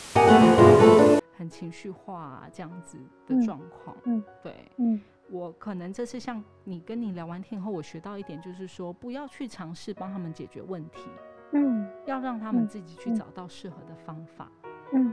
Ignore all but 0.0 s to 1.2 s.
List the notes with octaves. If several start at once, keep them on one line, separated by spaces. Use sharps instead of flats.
G4 A#4 D#5 F#5 G#5
A3 B3 F#5
E3 F3
G2 B2 D3 G#3 E4 F4
F3 A3 B3 A4 B4
D4